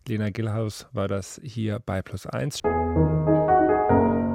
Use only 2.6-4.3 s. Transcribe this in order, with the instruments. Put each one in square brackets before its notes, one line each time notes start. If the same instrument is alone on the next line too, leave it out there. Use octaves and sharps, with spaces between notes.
[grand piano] E2 G#4
D#3
D#4 G#4
F#4
D#4
G#4
F#1 A#4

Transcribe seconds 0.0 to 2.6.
Lena Gillhaus war das hier bei Plus Eins.